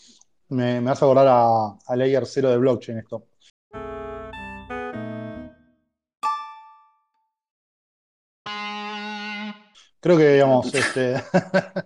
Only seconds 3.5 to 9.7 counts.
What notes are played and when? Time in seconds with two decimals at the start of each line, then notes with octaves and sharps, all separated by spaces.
3.73 F#1 B1 A3 C4 G#4
4.32 G3 A5
4.70 B3 G#4
4.93 A#2 A3 B3 D#4
5.33 D#1 D#2 B3
6.23 A5 D6
8.47 G#3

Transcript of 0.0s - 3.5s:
me, me, hace acordar a, a Layer 0 de blockchain esto.